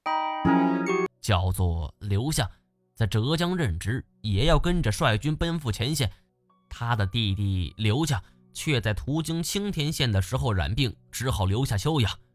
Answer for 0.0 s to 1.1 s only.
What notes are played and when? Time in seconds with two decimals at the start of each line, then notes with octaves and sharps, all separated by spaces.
0.06 D#4 G5 B5
0.45 F3 F#3 C#4 E4 G#4 A#4
0.86 F#4 G4 C#7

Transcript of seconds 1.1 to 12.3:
叫做刘向，在浙江任职，也要跟着率军奔赴前线。他的弟弟刘将却在途经青田县的时候染病，只好留下休养。